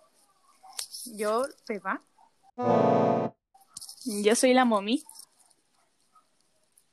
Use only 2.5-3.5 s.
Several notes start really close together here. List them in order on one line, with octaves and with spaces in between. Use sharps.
B3 A#2 F3 A3 C#3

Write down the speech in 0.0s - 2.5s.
Yo, Pepa.